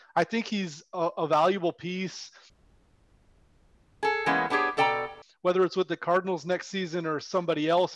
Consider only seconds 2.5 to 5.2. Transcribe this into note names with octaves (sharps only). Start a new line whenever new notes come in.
G#4 A4
E3 G#3 A#3 B3 C#4
B3 D4 G4 G#4 C#5
B2 A4 D5 G5 A5 A#5